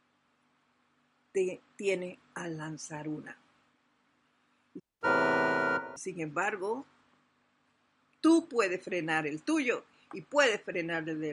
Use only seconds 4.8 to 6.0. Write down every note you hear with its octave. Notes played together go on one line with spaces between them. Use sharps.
E2 A2 C3 A#4 B4 F6